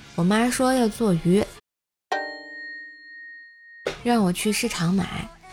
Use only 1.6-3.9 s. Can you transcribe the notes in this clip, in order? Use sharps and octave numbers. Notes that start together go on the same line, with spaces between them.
D3 D#3 G4 A#6